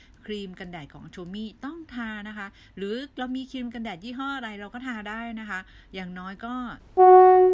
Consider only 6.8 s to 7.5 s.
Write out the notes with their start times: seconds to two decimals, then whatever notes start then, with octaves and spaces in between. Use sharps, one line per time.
6.99 F#4